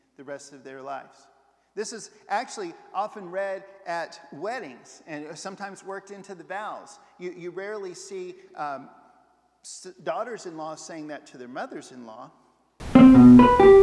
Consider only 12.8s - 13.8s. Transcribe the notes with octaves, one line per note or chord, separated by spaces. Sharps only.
C4
B2
B4
G4